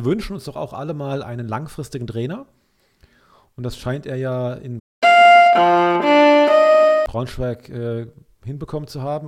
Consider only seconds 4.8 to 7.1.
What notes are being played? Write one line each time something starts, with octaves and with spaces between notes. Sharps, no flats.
F5
F3
D4
D#5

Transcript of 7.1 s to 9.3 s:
Braunschweig äh, hinbekommen zu haben.